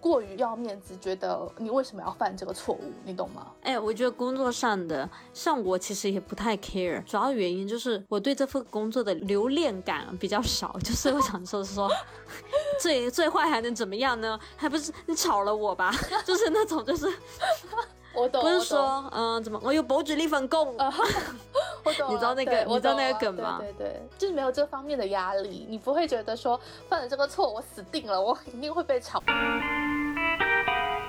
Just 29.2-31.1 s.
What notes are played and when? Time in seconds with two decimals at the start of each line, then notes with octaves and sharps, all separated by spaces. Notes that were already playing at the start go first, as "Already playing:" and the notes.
29.28 A#3 C#4 D4 A#4
29.60 D4 C6
30.17 E4
30.40 G4 A#4 G5 G6
30.68 G#4 F5 F#5 B5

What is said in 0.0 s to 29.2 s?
过于要面子，觉得你为什么要犯这个错误，你懂吗？哎，我觉得工作上的，像我其实也不太 care，主要原因就是我对这份工作的留恋感比较少，就是我想说说，最最坏还能怎么样呢？还不是你炒了我吧？就是那种就是。我懂，不是说，嗯，怎么我有保举力分工？我懂，你知道那个，你知道那个梗吗？对对，就是没有这方面的压力，你不会觉得说犯了这个错我死定了，我一定会被炒。